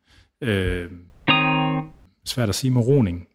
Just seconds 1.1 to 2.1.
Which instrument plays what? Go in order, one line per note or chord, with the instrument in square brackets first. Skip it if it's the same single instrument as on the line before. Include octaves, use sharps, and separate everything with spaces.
[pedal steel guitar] D#3 C4 C#5 A#5 D#6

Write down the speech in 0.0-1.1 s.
Øh,